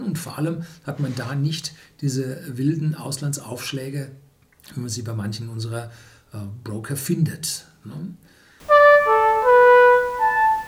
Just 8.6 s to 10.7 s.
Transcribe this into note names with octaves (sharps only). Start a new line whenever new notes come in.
D5
A4
B4
A5